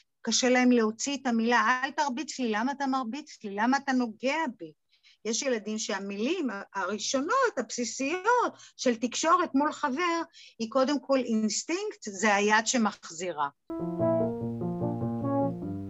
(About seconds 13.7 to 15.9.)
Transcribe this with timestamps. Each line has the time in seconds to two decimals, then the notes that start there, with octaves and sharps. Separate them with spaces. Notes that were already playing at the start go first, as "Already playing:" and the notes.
Already playing: E4
13.79 F3
13.99 A#2 E4
14.20 A#3
14.41 A#2
14.61 F3
14.81 A#2 D4
15.01 A#2
15.21 A#2 C#4
15.41 F3
15.62 G2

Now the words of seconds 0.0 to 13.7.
קשה להם להוציא את המילה, אל תרביץ לי, למה אתה מרביץ לי? למה אתה נוגע בי? יש ילדים שהמילים הראשונות, הבסיסיות, של תקשורת מול חבר, היא קודם כל אינסטינקט, זה היד שמחזירה.